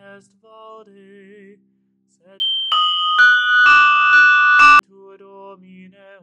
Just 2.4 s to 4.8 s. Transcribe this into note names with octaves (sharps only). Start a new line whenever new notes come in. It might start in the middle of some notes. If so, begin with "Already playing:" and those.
Already playing: G7
D#6 F#7
F#6
D6 E7
F#6
D6 E7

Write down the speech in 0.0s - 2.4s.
est valde, se